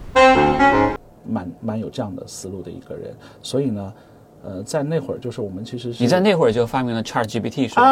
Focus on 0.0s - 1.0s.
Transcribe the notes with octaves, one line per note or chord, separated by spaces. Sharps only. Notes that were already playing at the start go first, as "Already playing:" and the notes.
C4
D2
C#4
G#2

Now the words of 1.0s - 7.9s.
蛮蛮有这样的思路的一个人，所以呢，呃，在那会儿就是我们其实是你在那会儿就发明了 Chat GPT 是吧？